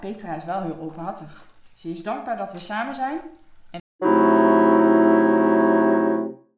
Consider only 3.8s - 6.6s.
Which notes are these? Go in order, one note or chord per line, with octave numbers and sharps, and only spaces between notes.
C3 F#3 A3 D#4 E4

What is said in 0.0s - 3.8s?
Petra is wel heel openhartig. Ze is dankbaar dat we samen zijn en